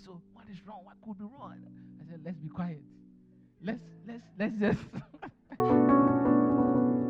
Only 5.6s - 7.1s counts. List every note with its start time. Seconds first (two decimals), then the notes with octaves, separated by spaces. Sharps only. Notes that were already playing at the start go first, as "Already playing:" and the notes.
Already playing: B2 F#4 A4
5.70 B3 D4
5.76 A3
5.89 C#4
6.01 B2
6.07 C#4
6.25 A3 B3 D4
6.50 A3 C#4
6.58 B3
6.65 C#4
6.74 B2 B3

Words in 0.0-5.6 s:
So what is wrong? What could be wrong? I said, let's be quiet let's let's let's just